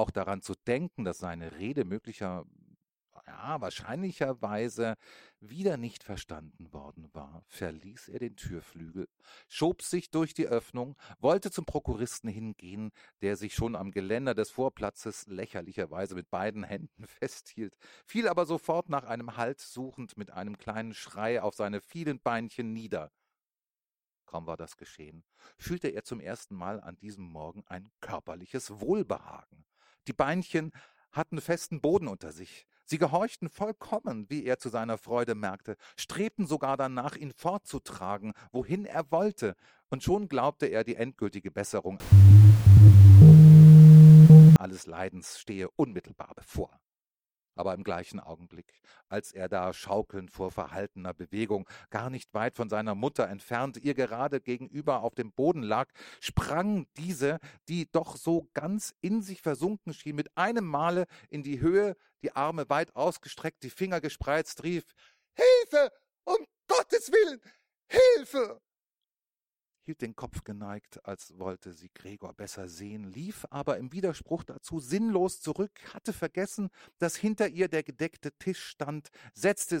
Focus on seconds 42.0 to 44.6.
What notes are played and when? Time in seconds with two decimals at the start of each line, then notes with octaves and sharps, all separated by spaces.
42.12 G2
42.31 G#2
42.66 G2
42.77 G#2
42.87 G2
43.21 D#3
44.30 D#3